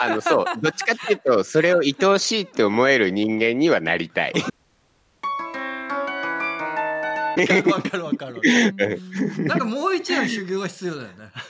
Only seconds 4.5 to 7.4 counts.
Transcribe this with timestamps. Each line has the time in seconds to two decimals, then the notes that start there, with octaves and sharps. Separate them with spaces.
5.23 C#6
5.39 E4
5.54 C4
5.90 C#4
6.07 F#5
6.23 E3
6.40 D6
6.59 D#3
6.76 A5
7.03 F#5
7.16 A5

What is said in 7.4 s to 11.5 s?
わかるわかるわかる。なんかもう一年修行が必要だよね。